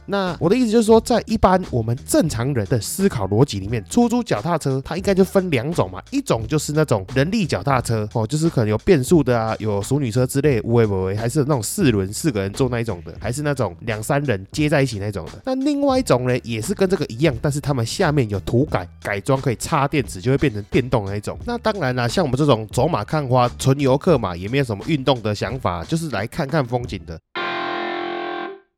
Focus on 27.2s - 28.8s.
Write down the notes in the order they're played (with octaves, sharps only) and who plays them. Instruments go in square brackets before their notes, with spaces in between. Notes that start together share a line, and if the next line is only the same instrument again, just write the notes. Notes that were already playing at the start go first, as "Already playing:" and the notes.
[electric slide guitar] F4 G4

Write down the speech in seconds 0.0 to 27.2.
那我的意思就是说，在一般我们正常人的思考逻辑里面，出租脚踏车它应该就分两种嘛，一种就是那种人力脚踏车哦，就是可能有变速的啊，有熟女车之类，无为不为，还是那种四轮四个人坐那一种的，还是那种两三人接在一起那种的。那另外一种呢，也是跟这个一样，但是他们下面有涂改改装，可以插电池，就会变成电动那一种。那当然啦，像我们这种走马看花纯游客嘛，也没有什么运动的想法，就是来看看风景的。